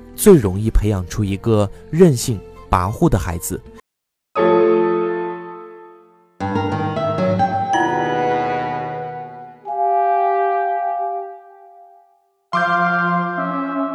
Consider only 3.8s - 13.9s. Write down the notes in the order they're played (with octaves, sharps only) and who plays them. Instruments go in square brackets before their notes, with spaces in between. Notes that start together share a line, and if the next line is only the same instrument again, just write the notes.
[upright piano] F3 A3 A4 C#5 D#6
[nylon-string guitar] G2
A#4
D#3
E5
F#3
G5
[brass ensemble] D#2 B2 [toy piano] E4 F4 D5 [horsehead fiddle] G#4 B4 [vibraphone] F#5
[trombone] G4 [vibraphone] F5 G#5
[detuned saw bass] F3 [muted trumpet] F5 [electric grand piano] C6 D6 G6
[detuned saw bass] C#4 [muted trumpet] E5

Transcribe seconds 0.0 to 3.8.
最容易培养出一个任性跋扈的孩子，